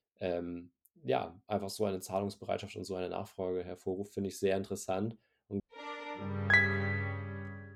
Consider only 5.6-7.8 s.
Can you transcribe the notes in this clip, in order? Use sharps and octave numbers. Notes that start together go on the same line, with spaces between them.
D4 A#4
G2 C#3 G3
G#6 B6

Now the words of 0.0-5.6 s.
ähm, ja einfach so eine Zahlungsbereitschaft und so eine Nachfrage hervorruft, finde ich sehr interessant und